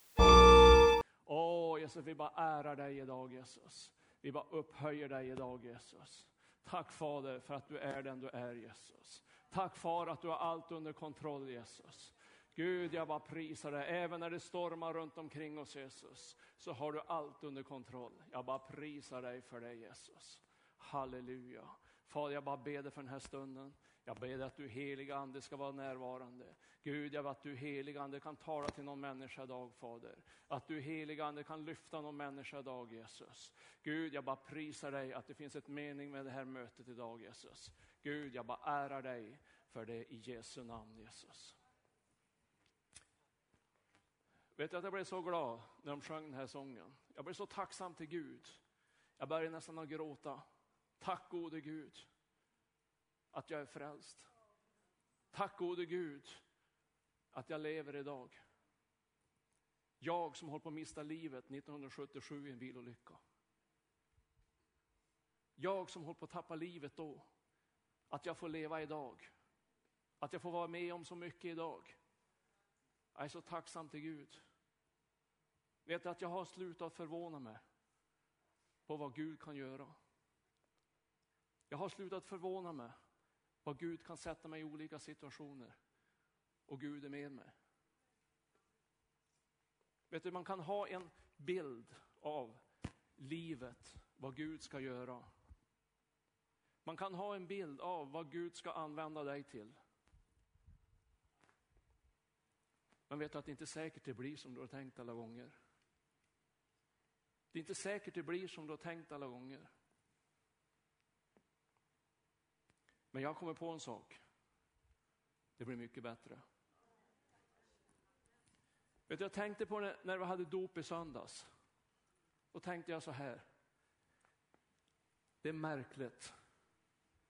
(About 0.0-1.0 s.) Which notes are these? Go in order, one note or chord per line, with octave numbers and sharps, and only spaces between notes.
B1 A#4 A5 D6